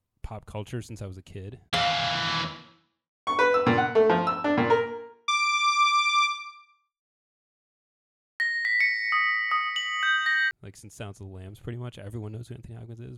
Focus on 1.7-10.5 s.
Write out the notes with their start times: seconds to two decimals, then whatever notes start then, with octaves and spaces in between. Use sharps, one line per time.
1.74 D#2 E3 F5
3.27 C#6
3.39 B4
3.54 E6
3.66 A#2
3.78 F#5
3.95 A3
4.09 F3
4.27 E6
4.44 D4
4.57 A#2
4.70 A#4
5.28 D6
8.40 A#6
8.65 B6
8.80 C#7
9.12 D#6
9.51 D#6
9.76 F#7
10.03 G6
10.26 A#6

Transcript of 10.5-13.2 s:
Like since Silence of the Lambs, pretty much everyone knows who Anthony Hopkins is.